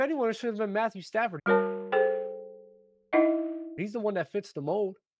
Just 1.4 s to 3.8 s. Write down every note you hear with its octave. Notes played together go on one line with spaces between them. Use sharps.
G3 F#4 A#4 C#5 A5
G#4 A4 C5 G5
D#4 E4 D#5 E5 F#5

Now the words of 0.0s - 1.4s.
anyone, it should have been Matthew Stafford.